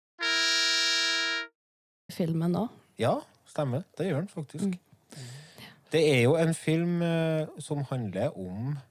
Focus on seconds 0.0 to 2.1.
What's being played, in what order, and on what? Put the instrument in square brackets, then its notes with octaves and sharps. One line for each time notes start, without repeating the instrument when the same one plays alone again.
[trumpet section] E4 A#4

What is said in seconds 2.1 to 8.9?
filmen òg. Ja, stemmer. Det gjør den faktisk. Mm. Det er jo en film eh, som handler om